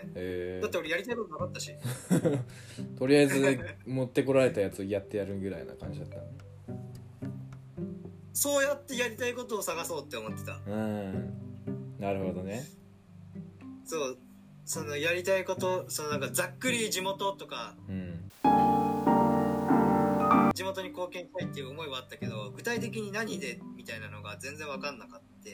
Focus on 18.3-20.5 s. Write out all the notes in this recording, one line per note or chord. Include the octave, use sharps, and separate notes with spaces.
F2 D3 G3 A#3 G#5
F2 D3 G3 A#3 A#5
F2 D3 G3 A#3
D#6
D3 G3 A#3 D6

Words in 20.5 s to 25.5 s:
地元に貢献したいっていう思いはあったけど具体的に何でみたいなのが全然分かんなかった。